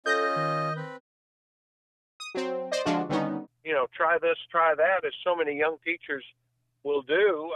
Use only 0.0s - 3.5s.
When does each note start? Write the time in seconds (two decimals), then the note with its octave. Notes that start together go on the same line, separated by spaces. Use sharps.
0.06 C#4 F4 A4 D#5 G6 A#6
0.36 D#3
0.76 C4 B4
2.20 D#6
2.35 F#3 C4
2.72 C5 D5 D#5
2.86 D3 F3 G#3 D4 F4 F#4
3.09 D3 D#3 G3 B3 C#4 D#4